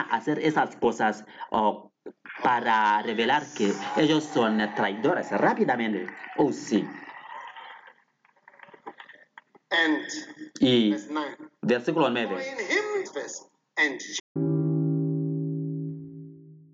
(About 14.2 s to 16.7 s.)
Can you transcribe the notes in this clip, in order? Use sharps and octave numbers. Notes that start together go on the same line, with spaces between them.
D#3 C#4 E4 G4